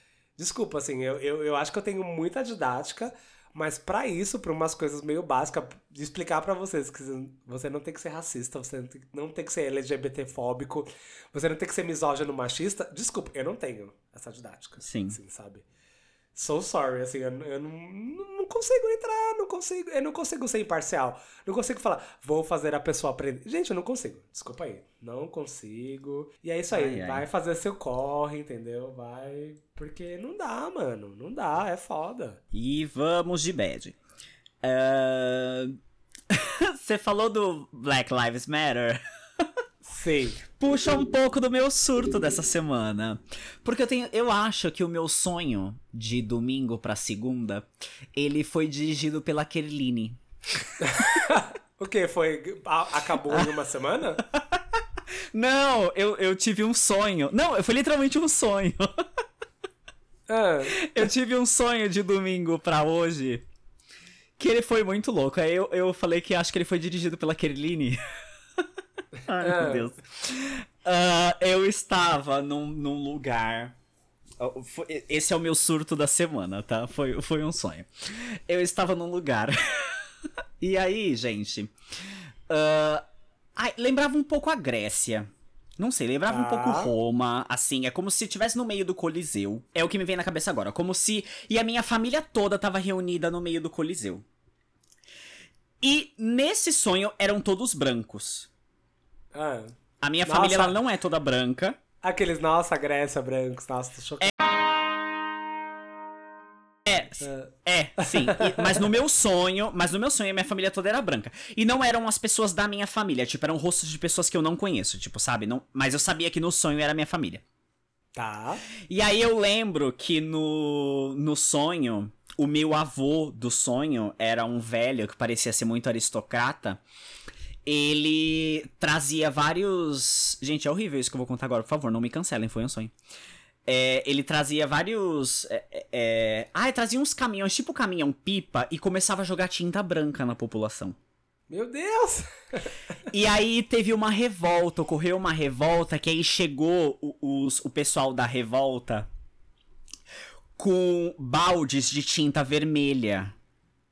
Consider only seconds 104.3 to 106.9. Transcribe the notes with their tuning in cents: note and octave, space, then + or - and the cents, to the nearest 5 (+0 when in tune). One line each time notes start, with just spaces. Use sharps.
G#3 +0 D#4 +0